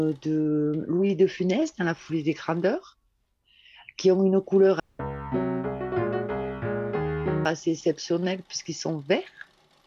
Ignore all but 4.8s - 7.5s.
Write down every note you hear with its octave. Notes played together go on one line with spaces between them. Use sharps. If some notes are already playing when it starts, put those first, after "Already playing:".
C#2
C3 F#3
C2 G#4
F#4
F#4
A#2 G#3 F4
F#4
C2 G#4
A#2 G#3
D#2 G#4
D#3 F#3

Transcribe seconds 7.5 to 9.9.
assez exceptionnelle puisqu'ils sont verts.